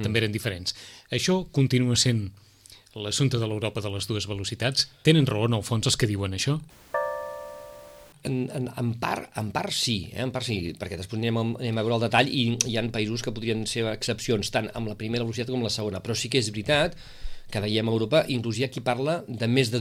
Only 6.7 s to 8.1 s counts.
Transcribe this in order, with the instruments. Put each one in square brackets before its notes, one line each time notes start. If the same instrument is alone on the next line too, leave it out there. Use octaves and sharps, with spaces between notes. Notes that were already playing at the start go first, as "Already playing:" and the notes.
[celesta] C5 D5 E5 A#5 D6 A6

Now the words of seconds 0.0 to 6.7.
també eren diferents. Això continua sent l'assumpte de l'Europa de les dues velocitats. Tenen raó, en el fons, els que diuen això?